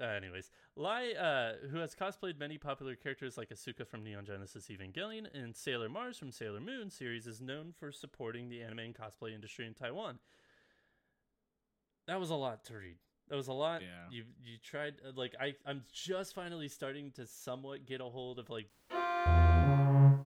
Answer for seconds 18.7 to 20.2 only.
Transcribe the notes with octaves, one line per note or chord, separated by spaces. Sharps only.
F4 G4
E2
C#3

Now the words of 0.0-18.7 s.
Uh, anyways, Lai, uh, who has cosplayed many popular characters like Asuka from Neon Genesis Evangelion and Sailor Mars from Sailor Moon series, is known for supporting the anime and cosplay industry in Taiwan. That was a lot to read. That was a lot. Yeah. You you tried uh, like I I'm just finally starting to somewhat get a hold of like